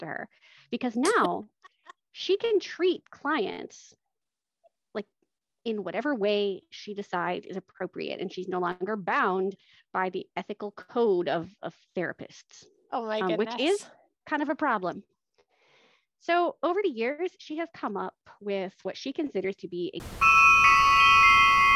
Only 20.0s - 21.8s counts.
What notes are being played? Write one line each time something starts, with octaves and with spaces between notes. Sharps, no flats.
C#6 E6 D#7 E7
E7
C#6 D#6 B6 C#7
D#7 G7
C7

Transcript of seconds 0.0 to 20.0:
to her because now she can treat clients like in whatever way she decides is appropriate and she's no longer bound by the ethical code of, of therapists. Oh my um, Which is kind of a problem. So, over the years, she has come up with what she considers to be a